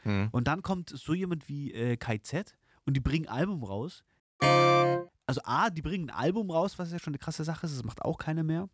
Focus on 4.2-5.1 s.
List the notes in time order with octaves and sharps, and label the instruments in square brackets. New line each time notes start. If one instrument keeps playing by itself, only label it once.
[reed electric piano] C#3 [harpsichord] F3 D#4 [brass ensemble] F4 C5 [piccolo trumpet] D6